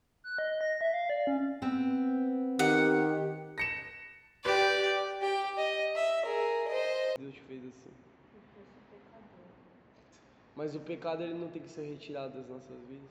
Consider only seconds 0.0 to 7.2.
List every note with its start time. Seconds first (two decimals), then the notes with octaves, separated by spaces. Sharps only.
0.24 F#6
0.38 D#5
0.61 A#6
0.81 E5
0.93 F5
1.10 D5
1.27 C#4
1.62 B3 C4
2.59 D#3 G4 F#5
3.58 A#6 C#7 E7
4.45 G4 B4 D5
5.21 G4 G5
5.57 D#5
5.95 E5
6.25 G#4 A#4
6.67 C5 D#5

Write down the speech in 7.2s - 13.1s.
Deus te fez assim? Porque eu sou pecador. Mas o pecado ele não tem que ser retirado das nossas vidas.